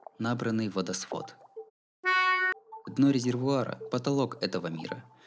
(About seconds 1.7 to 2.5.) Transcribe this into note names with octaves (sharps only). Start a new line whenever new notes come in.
F#4